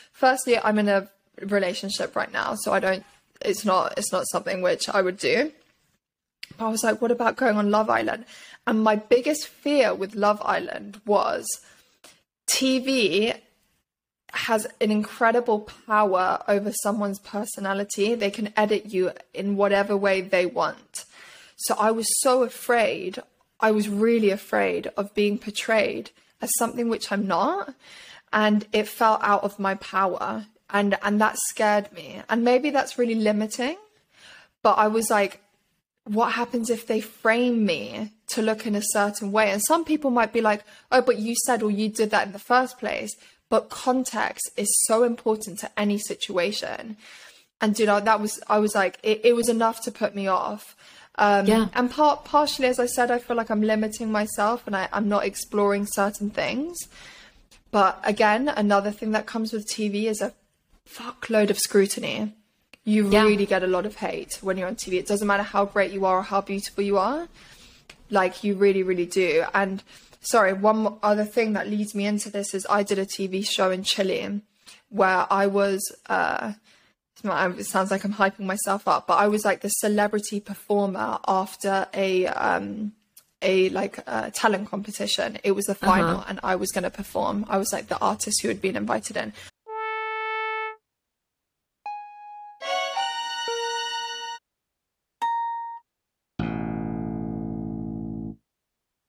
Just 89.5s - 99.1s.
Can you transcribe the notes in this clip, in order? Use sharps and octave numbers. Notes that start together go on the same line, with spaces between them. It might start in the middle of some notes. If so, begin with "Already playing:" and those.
A4
G#5
C#5 E5 F#5
G5 A#5 F#6
A#4
A#5
A1 B2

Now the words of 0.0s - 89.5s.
Firstly, I'm in a relationship right now, so I don't it's not it's not something which I would do. I was like, what about going on Love Island? And my biggest fear with Love Island was TV has an incredible power over someone's personality. They can edit you in whatever way they want. So I was so afraid. I was really afraid of being portrayed as something which I'm not. And it fell out of my power. And, and that scared me. And maybe that's really limiting. But I was like, what happens if they frame me to look in a certain way? And some people might be like, oh, but you said or you did that in the first place. But context is so important to any situation. And you know, that was I was like, it, it was enough to put me off. Um, yeah. And part partially, as I said, I feel like I'm limiting myself and I, I'm not exploring certain things. But again, another thing that comes with TV is a fuckload of scrutiny you yeah. really get a lot of hate when you're on TV. It doesn't matter how great you are or how beautiful you are. Like you really, really do. And sorry, one other thing that leads me into this is I did a TV show in Chile where I was. Uh, it sounds like I'm hyping myself up, but I was like the celebrity performer after a um, a like a talent competition. It was the uh-huh. final, uh-huh. and I was going to perform. I was like the artist who had been invited in, and